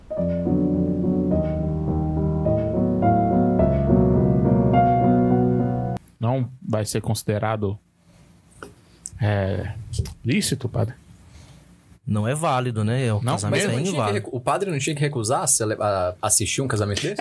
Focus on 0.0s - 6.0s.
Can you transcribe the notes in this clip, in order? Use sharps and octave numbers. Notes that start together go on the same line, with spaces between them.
D#5
F2 D5
D3 F#3 B3
F2
D3 F#3 B3
D#2 D#5
D#3 G3
D#2
D#3 G3
A2 D#5
F#3 B3
A2 F5
F#3 B3
C#2 E5
B2 F#3 A#3
C#2
B2 F#3 A#3
B2 F5
F#3 B3
B2 F#5
F#3 B3